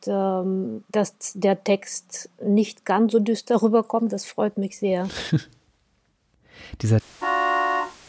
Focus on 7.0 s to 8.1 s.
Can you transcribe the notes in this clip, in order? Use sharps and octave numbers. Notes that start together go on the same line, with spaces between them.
D4 F4 F#4 A#5